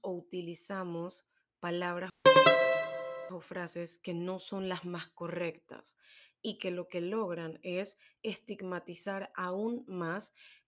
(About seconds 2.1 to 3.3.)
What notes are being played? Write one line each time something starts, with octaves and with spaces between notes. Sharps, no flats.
C5
C5
E5